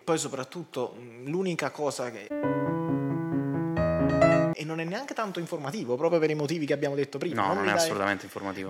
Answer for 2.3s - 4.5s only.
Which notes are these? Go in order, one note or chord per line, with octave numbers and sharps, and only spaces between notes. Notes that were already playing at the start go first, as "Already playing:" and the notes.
Already playing: D4
C#3 B4
E3
C#3
E3
C#3
E3
E2 D#5
C#3
D#5
E3 E5
D#5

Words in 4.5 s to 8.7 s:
e non è neanche tanto informativo, proprio per i motivi che abbiamo detto prima. No, non, non è dai, assolutamente informativo.